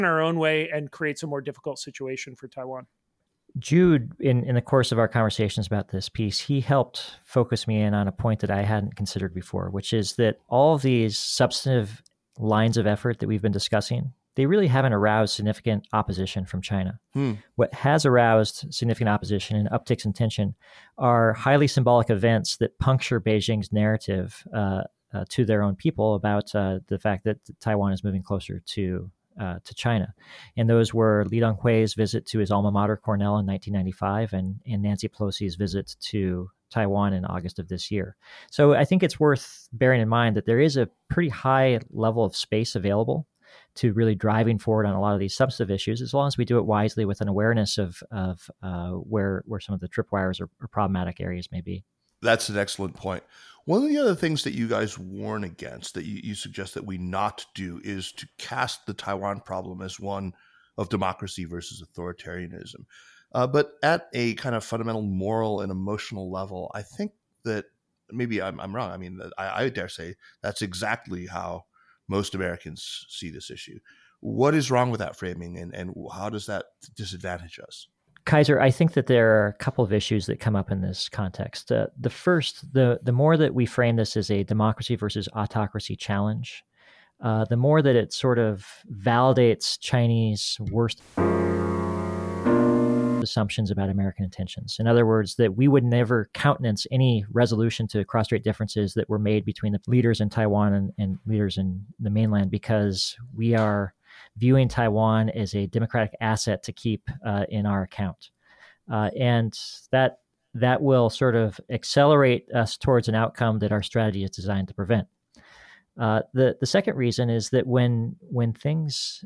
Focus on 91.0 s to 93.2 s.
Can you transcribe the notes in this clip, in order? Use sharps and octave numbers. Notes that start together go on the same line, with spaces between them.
F#2 F3 G#3
B2 A#3 D4 F4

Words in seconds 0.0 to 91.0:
in our own way and creates a more difficult situation for Taiwan. Jude, in, in the course of our conversations about this piece, he helped focus me in on a point that I hadn't considered before, which is that all of these substantive lines of effort that we've been discussing they really haven't aroused significant opposition from China. Hmm. What has aroused significant opposition and upticks in tension are highly symbolic events that puncture Beijing's narrative uh, uh, to their own people about uh, the fact that Taiwan is moving closer to uh, to China. And those were Lee Teng-hui's visit to his alma mater, Cornell, in 1995, and, and Nancy Pelosi's visit to Taiwan in August of this year. So I think it's worth bearing in mind that there is a pretty high level of space available to really driving forward on a lot of these substantive issues, as long as we do it wisely with an awareness of, of uh, where, where some of the tripwires or, or problematic areas may be. That's an excellent point. One of the other things that you guys warn against, that you, you, suggest that we not do, is to cast the Taiwan problem as one of democracy versus authoritarianism. Uh, but at a kind of fundamental moral and emotional level, I think that maybe I'm, I'm wrong. I mean, I, I dare say that's exactly how most Americans see this issue. What is wrong with that framing, and, and how does that disadvantage us? Kaiser, I think that there are a couple of issues that come up in this context. Uh, the first, the the more that we frame this as a democracy versus autocracy challenge, uh, the more that it sort of validates Chinese worst